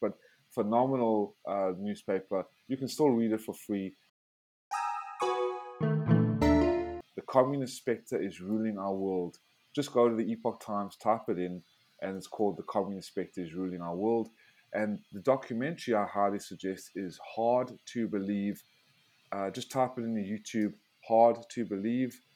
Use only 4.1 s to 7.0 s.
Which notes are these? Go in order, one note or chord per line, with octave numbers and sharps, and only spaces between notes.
G5 G#5 A#5 D#6 E6
F#4 B4 G#5 C#6 D#6
D#3 A3
A#2 D3 E3 A3
D#2 D4 A4 E5 A#5 B6
F4